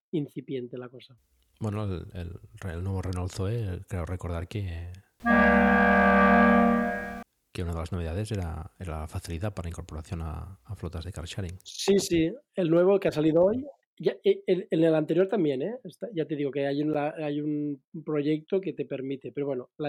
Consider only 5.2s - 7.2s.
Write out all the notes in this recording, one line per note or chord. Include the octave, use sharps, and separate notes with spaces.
C#2 G3 A#3